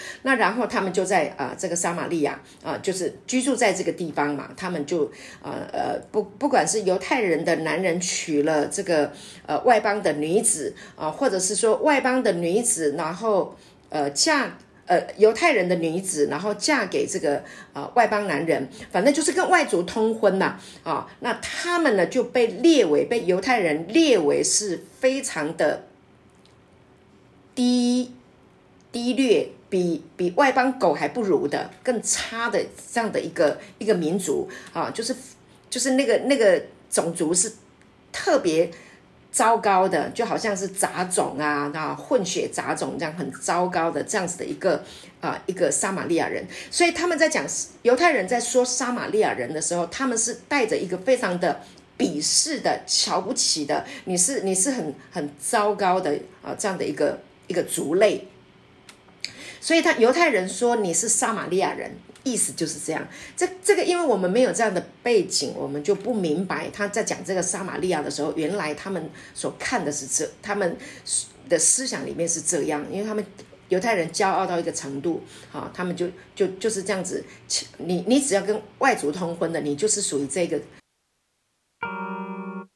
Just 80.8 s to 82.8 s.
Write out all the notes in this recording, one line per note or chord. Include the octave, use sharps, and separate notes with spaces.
F#3 G3 A#4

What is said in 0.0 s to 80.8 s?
那然后他们就在啊这个撒玛利亚啊，就是居住在这个地方嘛。他们就呃呃不不管是犹太人的男人娶了这个呃外邦的女子啊，或者是说外邦的女子，然后呃嫁呃犹太人的女子，然后嫁给这个啊外邦男人，反正就是跟外族通婚呐啊。那他们呢就被列为被犹太人列为是非常的低。低劣比比外邦狗还不如的更差的这样的一个一个民族啊，就是就是那个那个种族是特别糟糕的，就好像是杂种啊啊混血杂种这样很糟糕的这样子的一个啊一个撒玛利亚人。所以他们在讲犹太人在说撒玛利亚人的时候，他们是带着一个非常的鄙视的、瞧不起的，你是你是很很糟糕的啊这样的一个一个族类。所以，他犹太人说你是撒玛利亚人，意思就是这样。这这个，因为我们没有这样的背景，我们就不明白他在讲这个撒玛利亚的时候，原来他们所看的是这，他们的思想里面是这样。因为他们犹太人骄傲到一个程度，好，他们就就就是这样子。你你只要跟外族通婚的，你就是属于这个